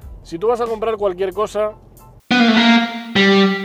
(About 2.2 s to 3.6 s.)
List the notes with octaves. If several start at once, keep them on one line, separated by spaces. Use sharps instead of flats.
B3
A#3
A3
A#3
G3